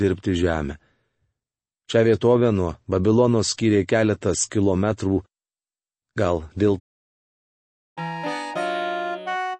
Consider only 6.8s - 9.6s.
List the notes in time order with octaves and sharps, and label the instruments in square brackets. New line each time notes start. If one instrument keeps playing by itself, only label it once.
[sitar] E3 [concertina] G#5 A#5
[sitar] B3 D4
[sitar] F#3 D#5 [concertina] F4
[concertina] F#4 F#5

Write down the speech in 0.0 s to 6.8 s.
dirbti žemę. Šią vietovę nuo Babilono skyrė keletas kilometrų, gal dėl